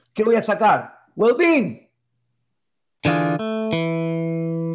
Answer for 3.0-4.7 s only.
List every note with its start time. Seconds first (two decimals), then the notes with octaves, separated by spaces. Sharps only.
3.05 D3 E3 D4 F4 G#4
3.39 A3
3.73 E3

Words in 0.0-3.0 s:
¿qué voy a sacar? Well-being.